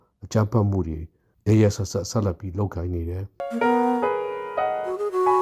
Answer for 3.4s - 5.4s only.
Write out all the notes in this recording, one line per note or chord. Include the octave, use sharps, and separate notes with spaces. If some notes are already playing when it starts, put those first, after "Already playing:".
Already playing: C#5 F5
A#3
B3 A#4
G#4 B4
D#5 F#5
F#4
G#4
F#4
G#5 B5